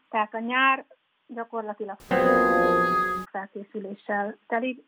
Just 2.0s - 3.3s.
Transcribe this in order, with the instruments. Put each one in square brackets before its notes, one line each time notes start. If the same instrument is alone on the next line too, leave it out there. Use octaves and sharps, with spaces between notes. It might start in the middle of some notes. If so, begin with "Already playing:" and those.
[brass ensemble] A#1 F3 [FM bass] F#3 [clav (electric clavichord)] B3 C4 [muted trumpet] G#4